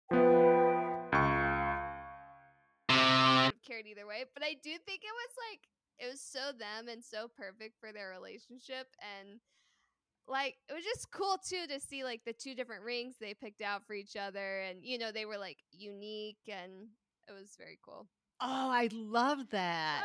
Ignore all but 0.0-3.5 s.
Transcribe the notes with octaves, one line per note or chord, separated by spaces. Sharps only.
F3 B3 B4 E5 G5
C#2 F5 C#6
C3